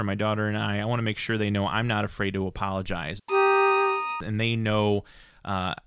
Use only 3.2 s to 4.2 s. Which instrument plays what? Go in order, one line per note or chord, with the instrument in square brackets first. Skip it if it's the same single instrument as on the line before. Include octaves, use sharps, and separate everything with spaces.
[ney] G4 [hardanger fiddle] A#5 D#6